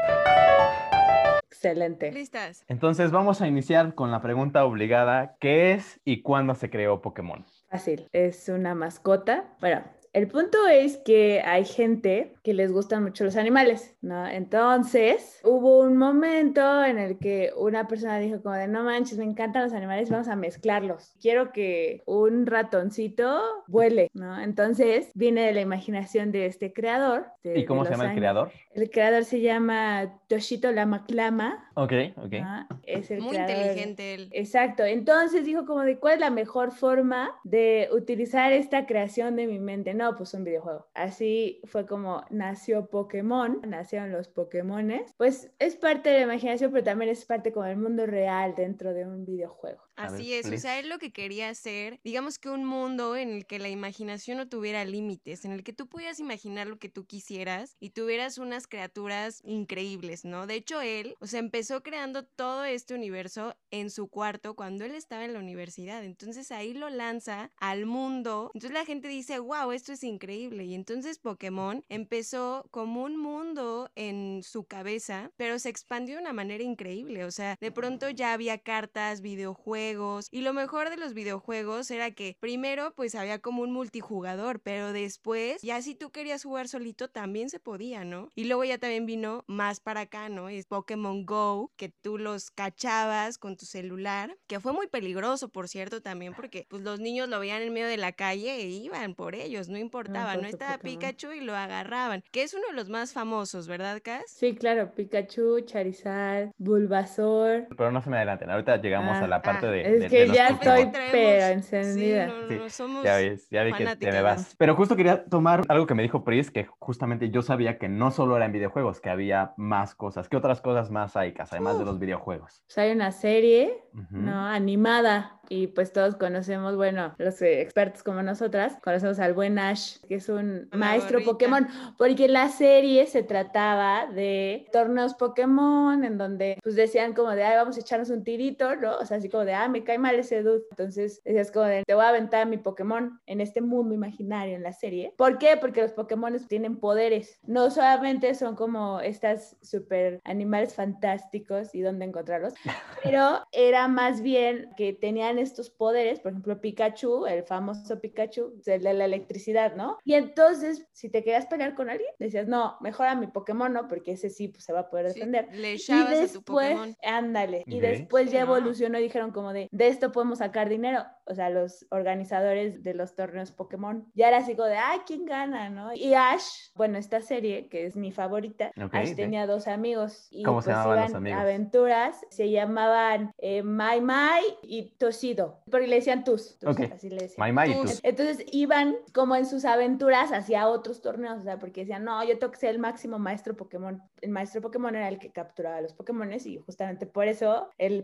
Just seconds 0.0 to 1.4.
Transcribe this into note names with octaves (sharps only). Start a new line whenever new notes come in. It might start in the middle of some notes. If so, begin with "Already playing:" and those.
Already playing: E5
D5
F#5
E5
C#5
A5
G5
E5
D5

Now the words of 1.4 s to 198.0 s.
Excelente. ¿Listas? Entonces vamos a iniciar con la pregunta obligada, ¿qué es y cuándo se creó Pokémon? Fácil. Es una mascota. Bueno, el punto es que hay gente que les gustan mucho los animales, ¿no? Entonces, hubo un momento en el que una persona dijo como de, no manches, me encantan los animales, vamos a mezclarlos. Quiero que un ratoncito vuele, ¿no? Entonces, viene de la imaginación de este creador. de- ¿Y cómo se llama el años. creador? El creador se llama Toshito Lamaklama. Ok, ok. ¿no? Es el Muy creador- inteligente él. Exacto. Entonces dijo como de cuál es la mejor forma de utilizar esta creación de mi mente. No, pues un videojuego. Así fue como nació Pokémon, nacieron los Pokémones. Pues es parte de la imaginación, pero también es parte como del mundo real dentro de un videojuego. A Así ver, es, o please. sea, él lo que quería hacer, digamos que un mundo en el que la imaginación no tuviera límites, en el que tú pudieras imaginar lo que tú quisieras y tuvieras unas criaturas increíbles, ¿no? De hecho, él, o sea, empezó creando todo este universo en su cuarto cuando él estaba en la universidad, entonces ahí lo lanza al mundo, entonces la gente dice, wow, esto es increíble, y entonces Pokémon empezó como un mundo en su cabeza, pero se expandió de una manera increíble, o sea, de pronto ya había cartas, videojuegos, y lo mejor de los videojuegos era que primero pues había como un multijugador, pero después ya si tú querías jugar solito también se podía, ¿no? Y luego ya también vino más para acá, ¿no? Es Pokémon Go, que tú los cachabas con tu celular, que fue muy peligroso, por cierto, también porque pues los niños lo veían en medio de la calle e iban por ellos, no importaba, por no estaba. Pikachu y lo agarraban, que es uno de los más famosos, ¿verdad, Cas? Sí, claro, Pikachu, Charizard, Bulbasaur. Pero no se me adelanten, ahorita llegamos Ah, a la parte ah, de, Es de- que los ya estoy Traemos- pero Sí, encendida. no, no, Sí, no, somos Ya ves, ya vi que te me. Pero justo quería tomar algo que me dijo Pris, que justamente yo sabía que no solo eran videojuegos, que había más cosas. ¿Qué otras cosas más hay, Cas, además de los videojuegos? Pues hay una serie. ¿no? Animada. Y pues todos conocemos, bueno, los expertos como nosotras, conocemos al buen Ash, que es un maestro gorrita. Pokémon, porque la serie se trataba de torneos Pokémon, en donde pues decían como de, ay, vamos a echarnos un tirito, ¿no? O sea, así como de, ah, me cae mal ese dude. Entonces decías como de, te voy a aventar mi Pokémon en este mundo imaginario en la serie. ¿Por qué? Porque los Pokémon tienen poderes. No solamente son como estas super animales fantásticos y dónde encontrarlos, pero era más bien que tenían estos poderes, por ejemplo, Pikachu, el famoso Pikachu, el de la electricidad, ¿no? Y entonces, si te querías pelear con alguien, decías, no, mejor a mi Pokémon, ¿no? Porque ese sí pues, se va a poder Sí, defender. le Y echabas a tu después, Pokémon. ándale, y después ya Sí, evolucionó y dijeron como de, de esto podemos sacar dinero, o sea, los organizadores de los torneos Pokémon. Ya era así como de, ay, ¿quién gana, no? Y Ash, bueno, esta serie, que es mi favorita, Ok, Ash ok. tenía dos amigos. Y ¿Cómo se pues llamaban los amigos? aventuras, se llamaban eh, Mai Mai y Tosido, porque le decían Tus, así le decían. My My y Tus. tus. Entonces iban como en sus aventuras hacia otros torneos, o sea, porque decían, no, yo tengo que ser el máximo maestro Pokémon. El maestro Pokémon era el que capturaba a los Pokémones y justamente por eso el